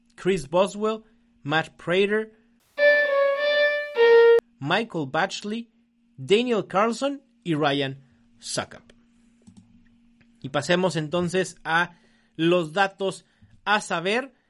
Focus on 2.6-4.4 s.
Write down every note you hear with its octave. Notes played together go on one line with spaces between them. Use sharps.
D5
C#5
D5
A#4